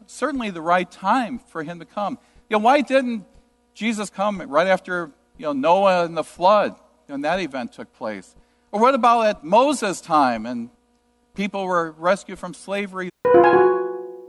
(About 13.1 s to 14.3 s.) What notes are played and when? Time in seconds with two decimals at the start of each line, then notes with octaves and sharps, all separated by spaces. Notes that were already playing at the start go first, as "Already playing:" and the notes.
13.25 B4
13.34 F4
13.44 G#5
13.53 F#4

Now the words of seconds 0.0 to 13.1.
certainly the right time for him to come. You know, why didn't Jesus come right after you know, Noah and the flood when that event took place? Or what about at Moses' time and people were rescued from slavery